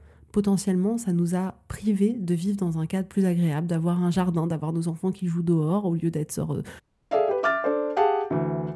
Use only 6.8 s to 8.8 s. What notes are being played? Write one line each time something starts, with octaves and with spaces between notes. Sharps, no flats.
G#4 A4 D5 E5 F5
G4 B4
E5 D6 F6 A6
D4 A4 C5
G4 G#4 F5 F#5 A5
D2 E3